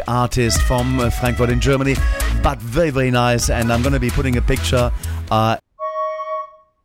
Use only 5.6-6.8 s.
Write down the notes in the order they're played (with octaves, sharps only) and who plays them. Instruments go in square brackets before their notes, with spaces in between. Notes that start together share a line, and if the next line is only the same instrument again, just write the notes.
[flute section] D#5 C#6